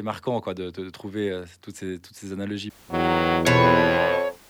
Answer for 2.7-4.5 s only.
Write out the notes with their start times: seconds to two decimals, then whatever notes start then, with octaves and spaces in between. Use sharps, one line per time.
2.91 E2 B2 D#3 F#3
3.46 F2 B2 C#5